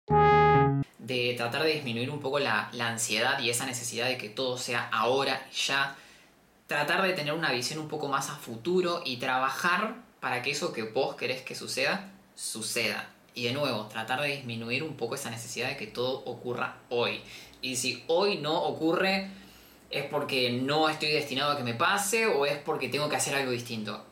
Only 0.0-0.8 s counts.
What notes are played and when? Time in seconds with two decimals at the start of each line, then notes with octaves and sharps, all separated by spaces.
0.10 D#2 G#4
0.32 D#2
0.55 C#3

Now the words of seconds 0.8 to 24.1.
de tratar de disminuir un poco la, la ansiedad y esa necesidad de que todo sea ahora y ya. Tratar de tener una visión un poco más a futuro y trabajar para que eso que vos querés que suceda, suceda. Y de nuevo, tratar de disminuir un poco esa necesidad de que todo ocurra hoy. Y si hoy no ocurre, es porque no estoy destinado a que me pase o es porque tengo que hacer algo distinto.